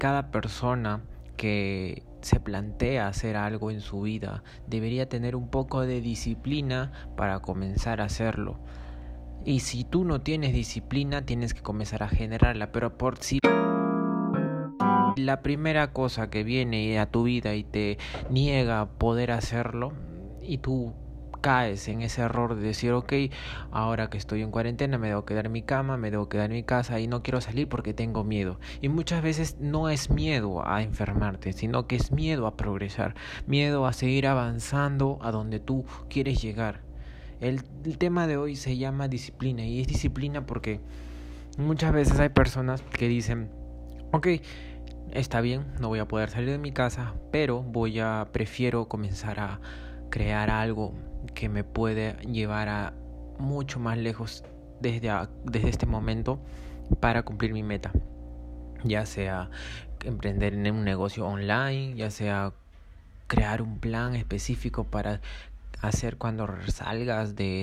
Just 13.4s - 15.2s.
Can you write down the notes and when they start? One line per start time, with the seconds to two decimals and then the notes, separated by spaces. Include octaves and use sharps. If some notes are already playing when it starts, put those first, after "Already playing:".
13.44 F3 G#3 A#3 C#4 E4 G#4 A#4
14.34 D#3 E3 C4
14.80 G#2 F#3 G3 B3 F#5